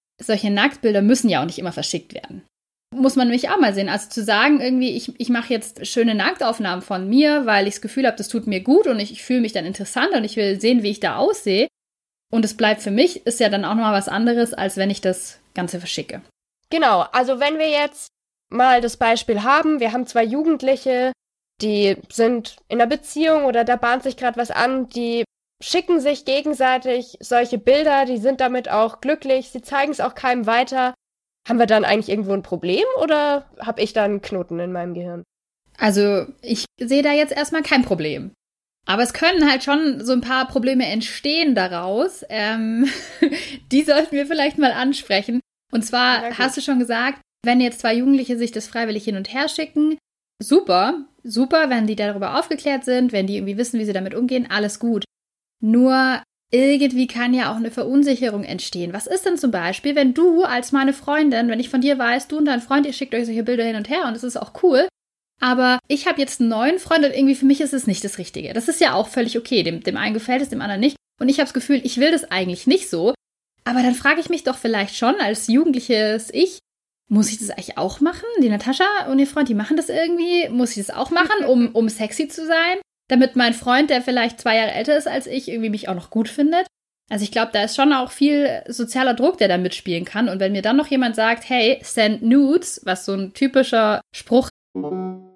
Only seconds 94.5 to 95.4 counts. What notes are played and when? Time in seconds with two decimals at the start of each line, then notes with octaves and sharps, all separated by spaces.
94.75 F#2
94.83 D3
94.91 F#3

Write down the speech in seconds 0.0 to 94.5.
Solche Nacktbilder müssen ja auch nicht immer verschickt werden. Muss man nämlich auch mal sehen. Also zu sagen, irgendwie, ich, ich mache jetzt schöne Nacktaufnahmen von mir, weil ich das Gefühl habe, das tut mir gut und ich, ich fühle mich dann interessant und ich will sehen, wie ich da aussehe. Und es bleibt für mich, ist ja dann auch nochmal was anderes, als wenn ich das Ganze verschicke. Genau, also wenn wir jetzt mal das Beispiel haben, wir haben zwei Jugendliche, die sind in einer Beziehung oder da bahnt sich gerade was an, die schicken sich gegenseitig solche Bilder, die sind damit auch glücklich, sie zeigen es auch keinem weiter. Haben wir dann eigentlich irgendwo ein Problem oder habe ich da einen Knoten in meinem Gehirn? Also, ich sehe da jetzt erstmal kein Problem. Aber es können halt schon so ein paar Probleme entstehen daraus. Ähm, die sollten wir vielleicht mal ansprechen. Und zwar hast du schon gesagt, wenn jetzt zwei Jugendliche sich das freiwillig hin und her schicken, super, super, wenn die darüber aufgeklärt sind, wenn die irgendwie wissen, wie sie damit umgehen, alles gut. Nur irgendwie kann ja auch eine Verunsicherung entstehen. Was ist denn zum Beispiel, wenn du als meine Freundin, wenn ich von dir weiß, du und dein Freund, ihr schickt euch solche Bilder hin und her und es ist auch cool, aber ich habe jetzt einen neuen Freund und irgendwie für mich ist es nicht das Richtige. Das ist ja auch völlig okay. Dem, dem einen gefällt es, dem anderen nicht. Und ich habe das Gefühl, ich will das eigentlich nicht so. Aber dann frage ich mich doch vielleicht schon als jugendliches Ich, muss ich das eigentlich auch machen? Die Natascha und ihr Freund, die machen das irgendwie. Muss ich das auch machen, um, um sexy zu sein? Damit mein Freund, der vielleicht zwei Jahre älter ist als ich, irgendwie mich auch noch gut findet? Also ich glaube, da ist schon auch viel sozialer Druck, der da mitspielen kann. Und wenn mir dann noch jemand sagt, hey, send nudes, was so ein typischer Spruch